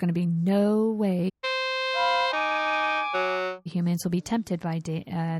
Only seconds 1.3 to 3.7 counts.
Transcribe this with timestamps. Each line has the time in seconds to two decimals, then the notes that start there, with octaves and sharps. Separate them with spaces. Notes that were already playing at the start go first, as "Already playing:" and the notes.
1.44 C5
1.95 F5 B5
2.33 D#4 G#5 D6
3.14 F#3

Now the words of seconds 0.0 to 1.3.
going to be no way